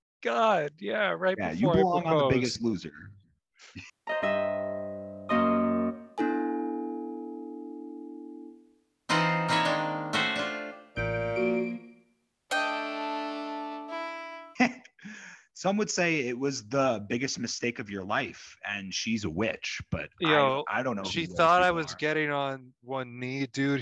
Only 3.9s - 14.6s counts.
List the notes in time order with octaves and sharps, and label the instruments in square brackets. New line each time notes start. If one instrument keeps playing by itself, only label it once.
[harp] C5 D#5 A#5
G2 D#5 E5
F#2 A#3 D#5 C6 D#6
[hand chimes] B3 D4 E4 A4 G#5
[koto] E3 C4 D#4 F4 C5 F#5
A#3 C4 D#4 E4 A4 C#5
D#3 G#3 D4
A3 C#4 F#4 G4 C5
D4 F4
[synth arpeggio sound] A1 G6 D7 [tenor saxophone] A#2
[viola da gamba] F3 A#3 [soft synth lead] F#4 [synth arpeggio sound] D7
[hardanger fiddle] A3 D4 [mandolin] D#5 G5
[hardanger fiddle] E4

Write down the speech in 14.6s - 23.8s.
Some would say it was the biggest mistake of your life, and she's a witch, but you I, I don't know. She thought I was are. getting on one knee, dude.